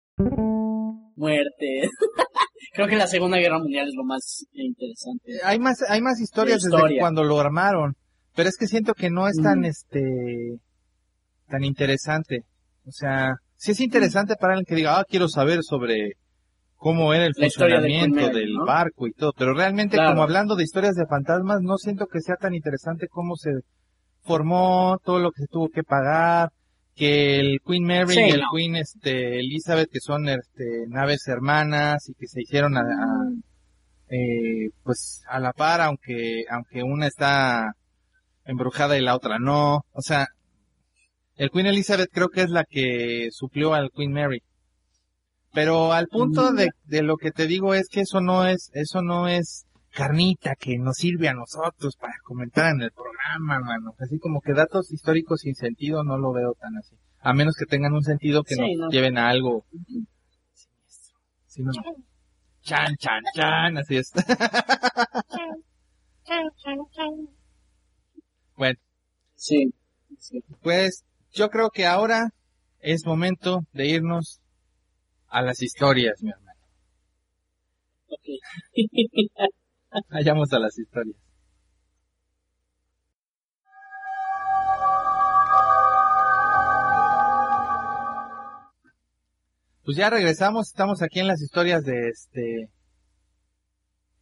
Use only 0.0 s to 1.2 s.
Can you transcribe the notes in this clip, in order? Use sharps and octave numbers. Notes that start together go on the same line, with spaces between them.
G3
B3
C#4
A3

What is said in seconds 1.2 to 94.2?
muertes. Creo que la Segunda Guerra Mundial es lo más interesante. Hay más, hay más historias desde cuando lo armaron. Pero es que siento que no es tan, Mm. este, tan interesante. O sea, sí es interesante para alguien que diga, ah, quiero saber sobre cómo era el La funcionamiento del ¿no? barco y todo. Pero realmente, Claro. como hablando de historias de fantasmas, no siento que sea tan interesante cómo se formó, todo lo que se tuvo que pagar, que el Queen Mary Sí, y el no. Queen, este, Elizabeth, que son, este, naves hermanas y que se hicieron a- a, eh, pues a la par, aunque, aunque una está embrujada y la otra no. O sea, el Queen Elizabeth creo que es la que suplió al Queen Mary. Pero al punto Mm. de, de lo que te digo es que eso no es, eso no es carnita que nos sirve a nosotros para comentar en el programa, mano. Así como que datos históricos sin sentido no lo veo tan así. A menos que tengan un sentido que Sí, nos no. lleven a algo siniestro. Sí, no. Chan, chan, chan, así es. Chan, chan, chan. bueno, Sí, sí. pues yo creo que ahora es momento de irnos a las historias, mi hermano. Ok. Vayamos a las historias. Pues ya regresamos, estamos aquí en las historias de este